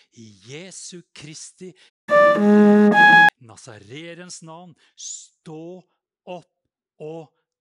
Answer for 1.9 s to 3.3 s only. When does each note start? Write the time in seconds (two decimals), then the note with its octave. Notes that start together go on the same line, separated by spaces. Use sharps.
2.10 D5
2.40 G#3
2.94 G#5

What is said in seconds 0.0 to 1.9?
I Jesu Kristi